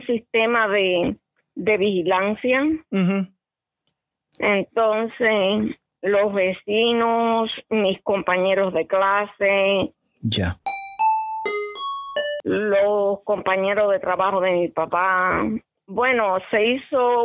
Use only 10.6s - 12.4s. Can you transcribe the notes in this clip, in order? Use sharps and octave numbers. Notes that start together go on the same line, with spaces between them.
G5
A5
G#4
C#6
D5